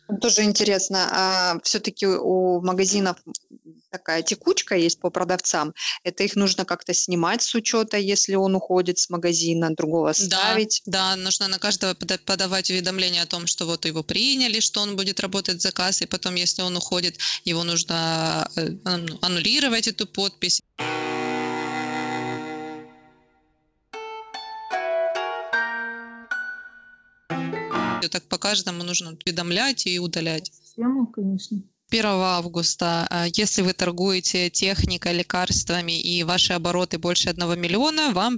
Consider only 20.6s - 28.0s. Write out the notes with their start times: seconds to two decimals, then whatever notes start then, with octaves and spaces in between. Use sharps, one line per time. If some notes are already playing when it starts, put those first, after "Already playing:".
20.80 B2 D#3
23.93 A4
24.34 A5
24.71 E4 F#4 B4
25.15 F#4 G#4 A#4
25.53 A#3 A#4 A#5 G6
26.31 F#6
27.30 E3 C4
27.53 A4 B6
27.71 B1 F#2 A#2 D6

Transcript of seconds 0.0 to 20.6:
Тоже интересно, а все-таки у магазина магазинов такая текучка есть по продавцам. Это их нужно как-то снимать с учета, если он уходит с магазина, другого ставить. Да, да нужно на каждого подавать уведомление о том, что вот его приняли, что он будет работать за кассой. Потом, если он уходит, его нужно э, аннулировать эту подпись.